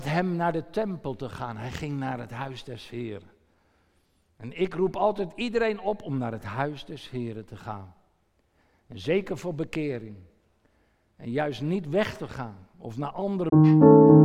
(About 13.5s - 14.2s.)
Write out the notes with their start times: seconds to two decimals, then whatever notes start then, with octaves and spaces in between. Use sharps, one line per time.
13.52 D#3
13.81 A3 C#4 A4
14.09 D#3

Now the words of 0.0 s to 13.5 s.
hem naar de tempel te gaan. Hij ging naar het huis des Heeren. En ik roep altijd iedereen op om naar het huis des Heren te gaan. En zeker voor bekering. En juist niet weg te gaan, of naar andere